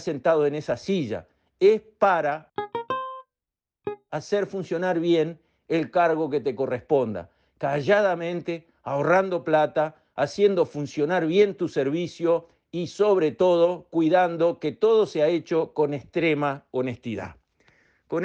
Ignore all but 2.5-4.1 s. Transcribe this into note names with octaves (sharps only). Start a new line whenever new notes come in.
G#4
A#4
C5
G#4